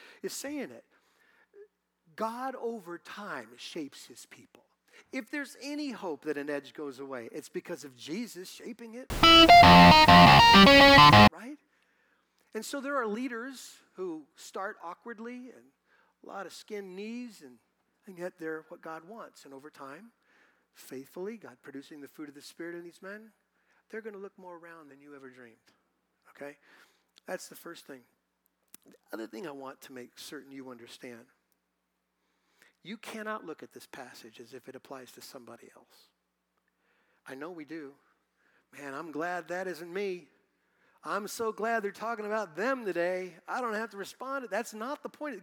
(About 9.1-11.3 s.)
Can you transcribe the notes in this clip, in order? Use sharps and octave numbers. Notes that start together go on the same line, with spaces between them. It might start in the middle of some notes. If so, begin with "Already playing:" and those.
E4
F5
F2
D#4
F2
C#2
A#4
G3
C#4
C#4
D3
G#2